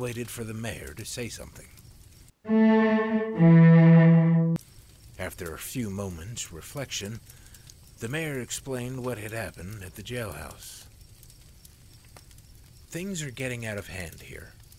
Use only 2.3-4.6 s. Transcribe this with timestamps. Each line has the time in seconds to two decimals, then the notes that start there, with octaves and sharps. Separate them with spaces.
2.49 A3
3.37 E3